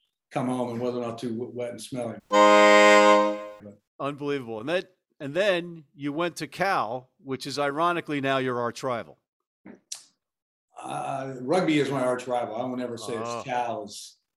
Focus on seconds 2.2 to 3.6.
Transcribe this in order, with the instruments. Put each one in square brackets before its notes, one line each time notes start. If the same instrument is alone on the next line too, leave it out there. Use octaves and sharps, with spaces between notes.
[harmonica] G#3 D#4 C5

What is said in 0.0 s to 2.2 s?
come home and wasn't all too wet and smelly.